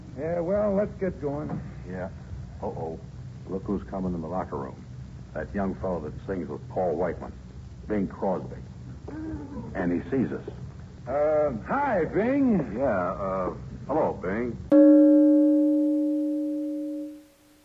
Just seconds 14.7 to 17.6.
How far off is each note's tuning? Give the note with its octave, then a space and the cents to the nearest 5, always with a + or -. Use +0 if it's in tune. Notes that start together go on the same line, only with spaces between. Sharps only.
D4 +40 C#5 +10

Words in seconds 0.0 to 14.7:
Yeah, well, let's get going. Yeah. Uh-oh. Look who's coming in the locker room. That young fellow that sings with Paul Whiteman. Bing Crosby. And he sees us. Uh, hi, Bing. Yeah, uh, hello, Bing.